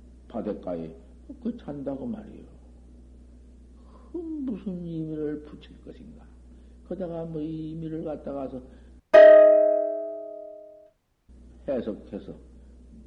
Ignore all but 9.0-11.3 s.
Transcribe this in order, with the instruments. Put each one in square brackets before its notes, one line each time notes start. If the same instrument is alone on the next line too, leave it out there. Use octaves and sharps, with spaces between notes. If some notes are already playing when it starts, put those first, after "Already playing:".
[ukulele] D#4 G#4 D#5 E5